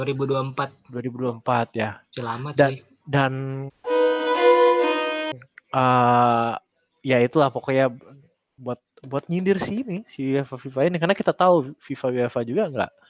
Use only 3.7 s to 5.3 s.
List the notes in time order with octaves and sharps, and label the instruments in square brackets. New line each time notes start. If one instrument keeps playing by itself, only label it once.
[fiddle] D#4 [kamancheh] B4
[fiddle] F4
D#4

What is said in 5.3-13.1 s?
uh, ya itulah pokoknya buat buat nyindir sih ini si UEFA FIFA ini. Karena kita tahu FIFA UEFA juga nggak